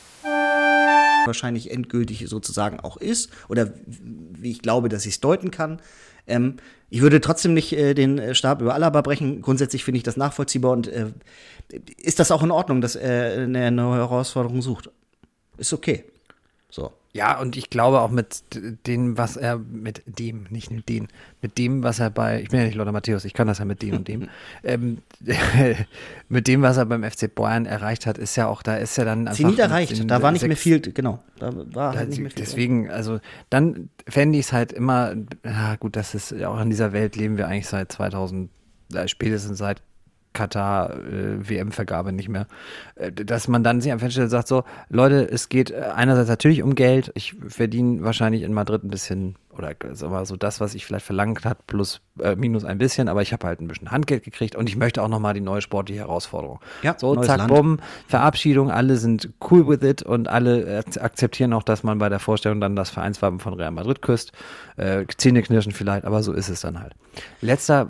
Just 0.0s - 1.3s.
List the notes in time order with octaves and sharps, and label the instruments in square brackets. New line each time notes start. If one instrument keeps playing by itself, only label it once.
[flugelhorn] D4 [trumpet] G5
[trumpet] G5
A5